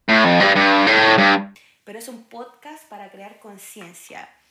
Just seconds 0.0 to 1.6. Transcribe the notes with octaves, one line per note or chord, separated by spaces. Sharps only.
A2
F2
G2
G2
A2
G2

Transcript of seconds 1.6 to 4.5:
pero es un podcast para crear conciencia,